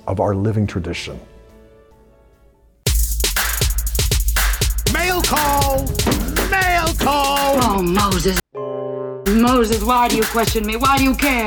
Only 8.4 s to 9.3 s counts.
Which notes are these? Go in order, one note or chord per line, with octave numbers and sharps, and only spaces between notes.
C3 G#4 D5 C6